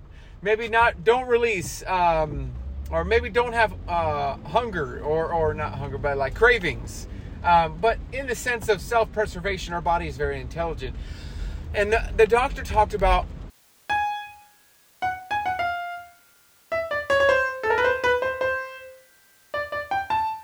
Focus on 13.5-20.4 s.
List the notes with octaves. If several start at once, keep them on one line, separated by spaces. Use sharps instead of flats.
G#5
F#5
G#5
F#5
F5
E5
D5
C#5
C#5
C5
A4
A#4
B4
C5
B4
C5
C5
D5
D5
G5
A5